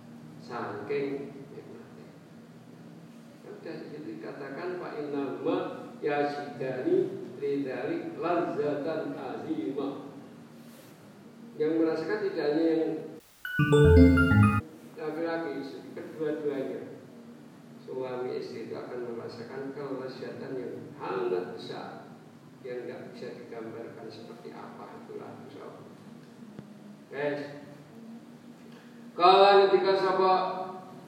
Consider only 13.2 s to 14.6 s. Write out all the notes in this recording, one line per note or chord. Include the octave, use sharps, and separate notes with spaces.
F#6
D3
A4
E2
C4
F6
G#2
D#6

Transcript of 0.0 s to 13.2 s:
saking di situ dikatakan Pak Inama ya sidani lidari lazatan azimah yang merasakan tidak hanya yang